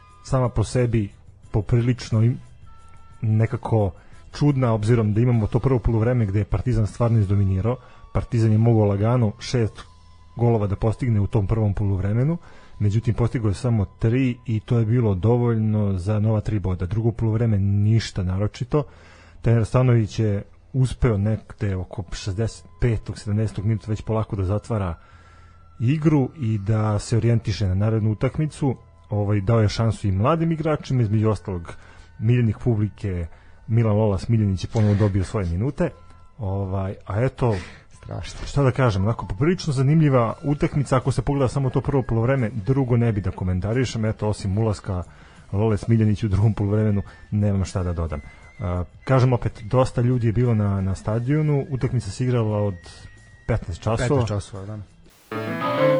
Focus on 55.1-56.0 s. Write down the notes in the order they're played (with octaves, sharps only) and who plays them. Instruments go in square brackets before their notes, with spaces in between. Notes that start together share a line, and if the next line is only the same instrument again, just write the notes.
[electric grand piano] A2 [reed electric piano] D4 A4
[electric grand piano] E3 [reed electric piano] A3 B3
[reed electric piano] B2 A5 [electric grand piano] C4 [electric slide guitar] C#4 F4 D5 [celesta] B5 D#6
[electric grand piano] D3 [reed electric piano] D#4 [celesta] C5 C6